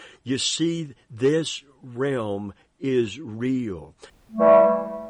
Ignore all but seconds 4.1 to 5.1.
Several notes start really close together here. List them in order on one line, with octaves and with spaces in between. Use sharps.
A3 G3 E3